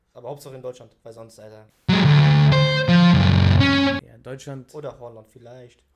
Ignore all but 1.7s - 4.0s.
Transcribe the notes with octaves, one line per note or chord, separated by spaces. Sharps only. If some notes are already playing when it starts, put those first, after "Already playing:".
F#3 G#3
D2
C5
F3
C#2 F#2
C#4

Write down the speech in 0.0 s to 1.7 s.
Aber Hauptsache in Deutschland, weil sonst, Alter.